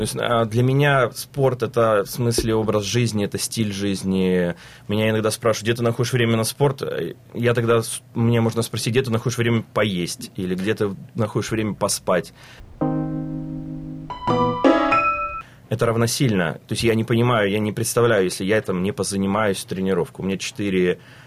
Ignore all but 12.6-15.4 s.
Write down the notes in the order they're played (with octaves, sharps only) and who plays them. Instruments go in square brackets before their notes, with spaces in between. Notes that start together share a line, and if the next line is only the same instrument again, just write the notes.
[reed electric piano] D#3 C4 D#4
[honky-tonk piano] B5
[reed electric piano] A#2 E3 B3 [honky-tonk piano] B5 D6
[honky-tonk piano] C#4 D#4 E4 [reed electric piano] D5
[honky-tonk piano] E6 D#7